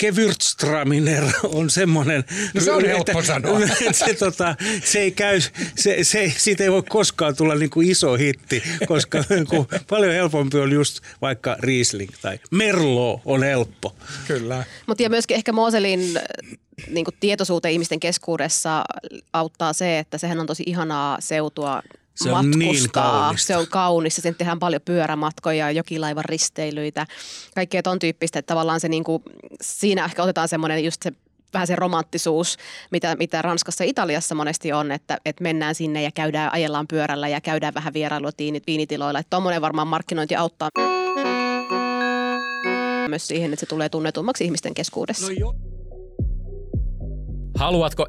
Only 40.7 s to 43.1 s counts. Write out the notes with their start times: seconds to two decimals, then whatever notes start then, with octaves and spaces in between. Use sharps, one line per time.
40.76 A#3 C#4 F#4 C#6
41.07 C#6
41.16 C#4
41.24 F#3 B3
41.40 C#6
41.70 F#3 B3 C#6
42.01 G#6
42.32 C#6
42.64 F#3 B3 C#7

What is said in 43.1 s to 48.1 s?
myös siihen, että se tulee tunnetummaksi ihmisten keskuudessa. No jo. Haluatko